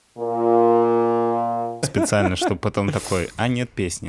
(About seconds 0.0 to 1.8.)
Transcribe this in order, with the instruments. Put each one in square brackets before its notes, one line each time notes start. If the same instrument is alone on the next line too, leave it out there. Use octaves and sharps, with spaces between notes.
[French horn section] A#2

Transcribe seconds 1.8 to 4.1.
специально, чтобы потом такой, а нет песни,